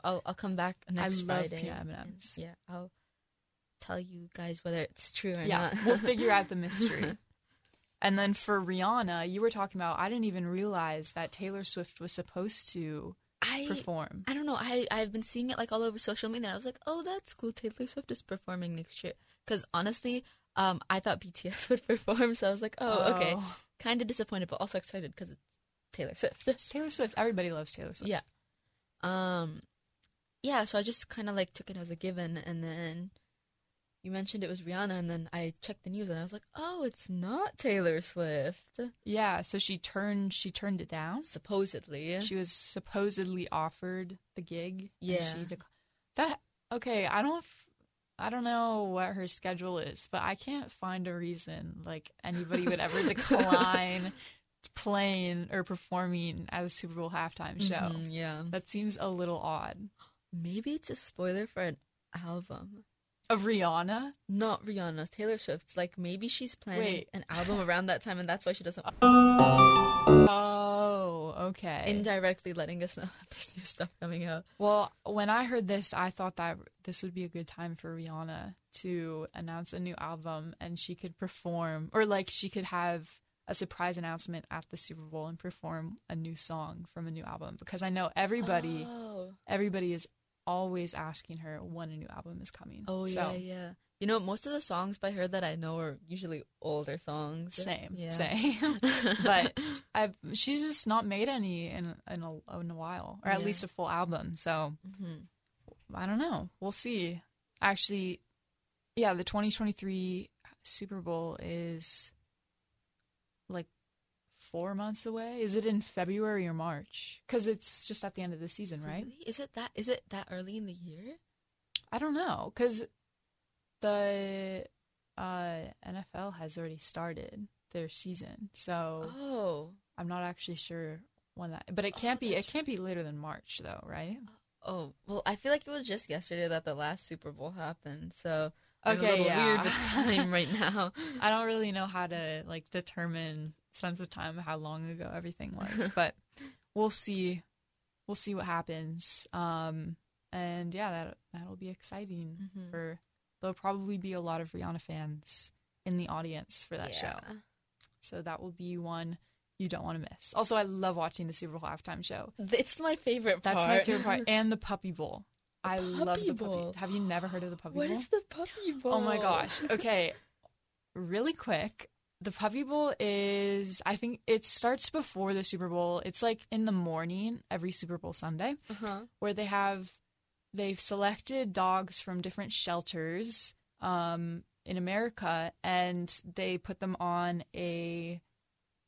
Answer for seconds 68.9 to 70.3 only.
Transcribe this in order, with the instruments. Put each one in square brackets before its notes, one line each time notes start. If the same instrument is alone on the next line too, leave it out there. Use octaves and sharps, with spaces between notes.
[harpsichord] B3
C3
D6
A5
D2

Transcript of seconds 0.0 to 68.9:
I'll I'll come back next love Friday. peanut and- M&Ms. Yeah, I'll tell you guys whether it's true or yeah, not. we'll figure out the mystery. And then for Rihanna, you were talking about I didn't even realize that Taylor Swift was supposed to I perform. I don't know. I I've been seeing it like all over social media. And I was like, oh, that's cool. Taylor Swift is performing next year. Because honestly, um, I thought BTS would perform, so I was like, oh, okay. Kind of disappointed, but also excited because it's Taylor Swift. It's Taylor Swift. Everybody loves Taylor Swift. yeah. Um, yeah. So I just kind of like took it as a given, and then you mentioned it was Rihanna, and then I checked the news, and I was like, oh, it's not Taylor Swift. Yeah, so she turned she turned it down. Supposedly. She was supposedly offered the gig. and Yeah. she dec- that okay. I don't. f- I don't know what her schedule is, but I can't find a reason like anybody would ever decline playing or performing at a Super Bowl halftime show. Mhm, yeah. That seems a little odd. Maybe it's a spoiler for an album. Of Rihanna? Not Rihanna, Taylor Swift. Like maybe she's planning Wait. an album around that time, and that's why she doesn't.